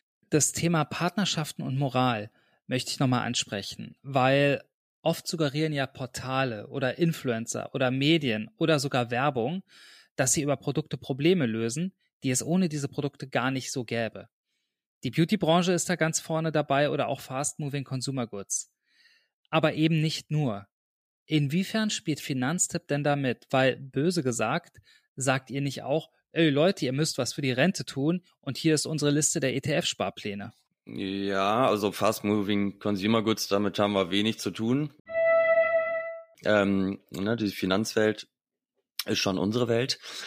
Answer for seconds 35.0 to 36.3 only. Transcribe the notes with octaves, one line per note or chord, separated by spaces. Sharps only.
E5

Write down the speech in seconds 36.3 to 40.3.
Ähm, ne, die Finanzwelt ist schon unsere Welt.